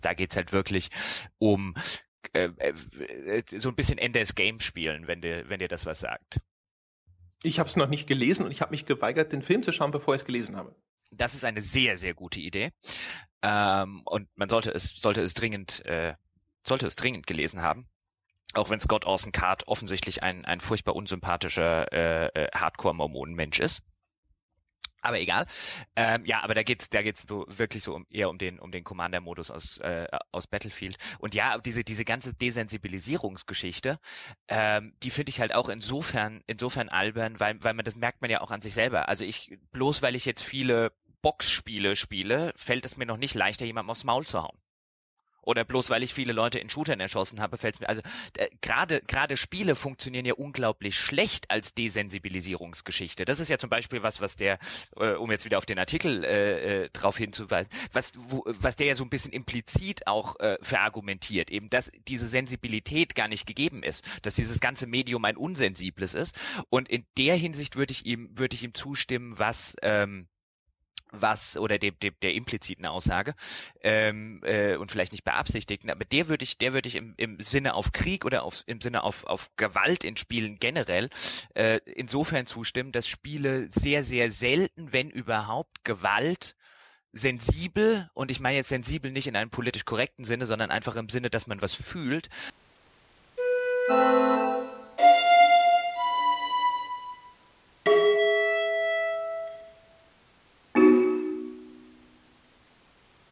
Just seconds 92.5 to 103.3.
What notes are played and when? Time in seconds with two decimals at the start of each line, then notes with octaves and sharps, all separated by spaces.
93.38 B4
93.89 A3 C4 E6
95.00 F5
95.97 B5
97.87 G#4 E5
100.75 B3 D#4 F#4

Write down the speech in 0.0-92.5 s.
Da geht's halt wirklich um äh, äh, so ein bisschen Enders Game spielen, wenn dir, wenn dir das was sagt. Ich habe es noch nicht gelesen und ich habe mich geweigert, den Film zu schauen, bevor ich es gelesen habe. Das ist eine sehr, sehr gute Idee. Ähm, und man sollte es, sollte es dringend, äh, sollte es dringend gelesen haben auch wenn Scott Orson Card offensichtlich ein, ein furchtbar unsympathischer äh, äh, Hardcore-Mormonen-Mensch ist. Aber egal. Ähm, ja, aber da geht's, da geht's wirklich so um, eher um den, um den Commander-Modus aus äh, aus Battlefield. Und ja, diese diese ganze Desensibilisierungsgeschichte, ähm, die finde ich halt auch insofern insofern albern, weil weil man das merkt man ja auch an sich selber. Also ich bloß weil ich jetzt viele Boxspiele spiele, fällt es mir noch nicht leichter, jemandem aufs Maul zu hauen oder bloß weil ich viele Leute in Shootern erschossen habe, fällt mir also gerade gerade Spiele funktionieren ja unglaublich schlecht als Desensibilisierungsgeschichte. Das ist ja zum Beispiel was, was der, äh, um jetzt wieder auf den Artikel äh, äh, drauf hinzuweisen, was wo, was der ja so ein bisschen implizit auch äh, verargumentiert, eben dass diese Sensibilität gar nicht gegeben ist, dass dieses ganze Medium ein unsensibles ist. Und in der Hinsicht würde ich ihm würde ich ihm zustimmen, was ähm, was oder dem, dem der impliziten Aussage ähm, äh, und vielleicht nicht beabsichtigten, aber der würde ich, der würde ich im, im Sinne auf Krieg oder auf, im Sinne auf, auf Gewalt in Spielen generell äh, insofern zustimmen, dass Spiele sehr, sehr selten, wenn überhaupt, Gewalt sensibel, und ich meine jetzt sensibel nicht in einem politisch korrekten Sinne, sondern einfach im Sinne, dass man was fühlt,